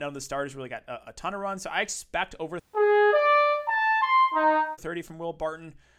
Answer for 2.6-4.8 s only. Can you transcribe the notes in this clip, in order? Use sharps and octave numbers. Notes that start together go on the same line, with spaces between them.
G#4
D5
A5
C6
D#4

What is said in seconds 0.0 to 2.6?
None of the starters really got a, a ton of runs, so I expect over